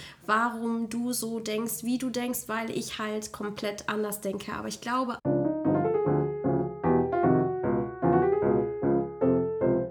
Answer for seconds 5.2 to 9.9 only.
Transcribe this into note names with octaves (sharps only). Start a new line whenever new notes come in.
C#2 C#3 F3 D4
D#4
G2 D3 F3 D#4
F4
A4
G#4
D2 D3 F3
D2 C#3 F3
E2 B2 G4
F4
F2 C3 D#3 F#4
C#2 B2
E2 C#3 F3 F4
F#4
G4
G#4
C#2 B2
C#2 C#3 F3
F2 C3 F3 A4
C#2 C3 F3 C5